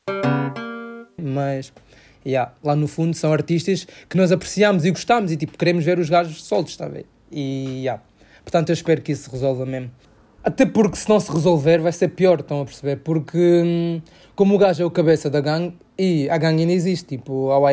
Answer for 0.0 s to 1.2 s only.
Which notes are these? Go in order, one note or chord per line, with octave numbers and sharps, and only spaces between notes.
G3
C#3 B3
A#3